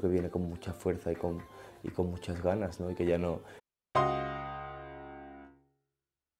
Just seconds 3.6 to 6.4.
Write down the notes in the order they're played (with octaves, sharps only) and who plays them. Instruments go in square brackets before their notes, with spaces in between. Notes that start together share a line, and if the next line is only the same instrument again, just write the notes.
[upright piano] C#2 F#4 D#5 F5 C6 D#6